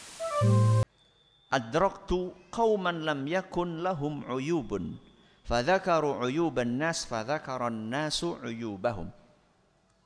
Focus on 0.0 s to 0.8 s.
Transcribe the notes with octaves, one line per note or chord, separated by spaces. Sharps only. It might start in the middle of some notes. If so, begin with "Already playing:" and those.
E5
D5
A2 G3 C5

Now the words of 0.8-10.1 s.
Adraktu qauman lam yakun lahum uyubun, fadhakaru uyuban nas fadhakaran nasu uyubahum